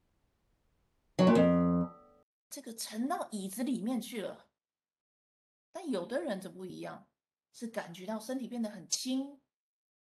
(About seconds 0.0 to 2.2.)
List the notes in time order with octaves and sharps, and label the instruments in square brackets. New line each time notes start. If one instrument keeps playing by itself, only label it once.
[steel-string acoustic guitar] F#3
A#2
F2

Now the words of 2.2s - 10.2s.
这个沉到椅子里面去了。但有的人则不一样，是感觉到身体变得很轻，